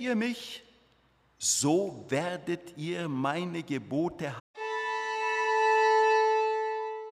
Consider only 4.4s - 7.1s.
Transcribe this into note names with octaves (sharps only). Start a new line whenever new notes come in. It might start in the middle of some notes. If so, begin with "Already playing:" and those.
A4 B5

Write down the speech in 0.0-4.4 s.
ihr mich, so werdet ihr meine Gebote